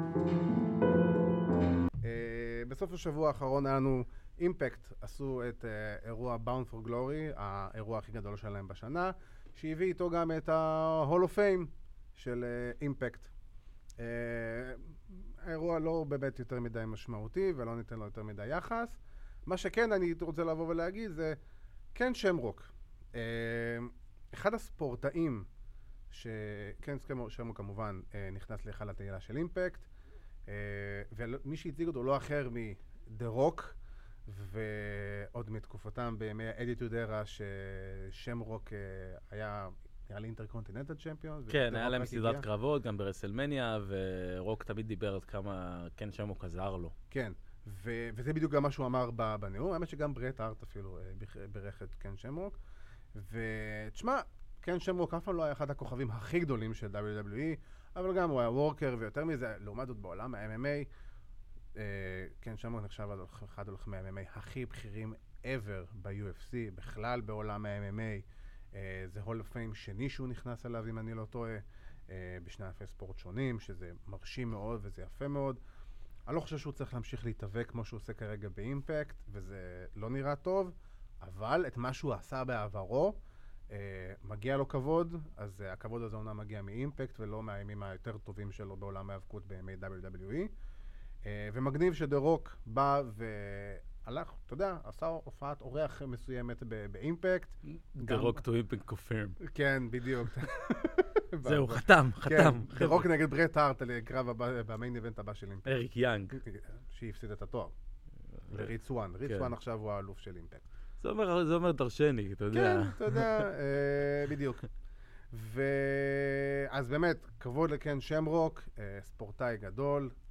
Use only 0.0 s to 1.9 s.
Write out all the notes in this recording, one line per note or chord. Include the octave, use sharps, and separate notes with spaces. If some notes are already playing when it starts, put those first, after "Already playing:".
Already playing: E3
F3
A2
F3 B4
F3
F2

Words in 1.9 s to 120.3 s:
אה, בסוף השבוע האחרון היה לנו אימפקט, עשו את אירוע Bound for Glory, האירוע הכי גדול שלהם בשנה, שהביא איתו גם את ה-Hall of Fame של אימפקט. האירוע לא באמת יותר מדי משמעותי ולא ניתן לו יותר מדי יחס. מה שכן אני רוצה לבוא ולהגיד זה, כן שמרוק. אה, אחד הספורטאים שכן שמרוק כמובן אה, נכנס להיכל התהילה של אימפקט, אה, ומי שהציג אותו לא אחר מ"דה רוק", ועוד מתקופתם בימי האדיטוד ארה, ששמרוק אה, היה, נראה לי אינטרקונטיננטל צ'מפיון. כן, היה להם סדרת קרבות, גם ברסלמניה, ורוק תמיד דיבר עד כמה כן שמוק עזר לו. כן, ו- וזה בדיוק גם מה שהוא אמר בנאום, האמת שגם ברט הארט אפילו אה, בירך את קן שמרוק. ותשמע, קן שמרוק אף פעם לא היה אחד הכוכבים הכי גדולים של WWE, אבל גם הוא היה וורקר, ויותר מזה, לעומת זאת בעולם ה-MMA, אה, קן שמרוק נחשב אחד הלוחמי ה-MMA הכי בכירים ever ב-UFC, בכלל בעולם ה-MMA. אה, זה hall of fame שני שהוא נכנס אליו, אם אני לא טועה, אה, בשני ענפי ספורט שונים, שזה מרשים מאוד וזה יפה מאוד. אני לא חושב שהוא צריך להמשיך להתאבק כמו שהוא עושה כרגע באימפקט, וזה לא נראה טוב, אבל את מה שהוא עשה בעברו, אה, מגיע לו כבוד, אז אה, הכבוד הזה אומנם מגיע מאימפקט ולא מהימים היותר טובים שלו בעולם ההיאבקות בימי WWE. אה, ומגניב שדה רוק בא והלך, אתה יודע, עשה הופעת אורח מסוימת באימפקט. The Rock to Impact confirm. כן, בדיוק. זהו, חתם, חתם. כן, דה רוק נגד ברט הארט על קרב הבא- ב main event הבא של אימפקט. אריק יאנג. שהפסיד את התואר. לריץ' סוואן. ריץ'. סוואן עכשיו הוא האלוף של אימפקט. זה אומר, זה אומר דרשני, אתה יודע. כן, אתה יודע, אה, בדיוק. ואז באמת, כבוד לקן שמרוק, אה, ספורטאי גדול,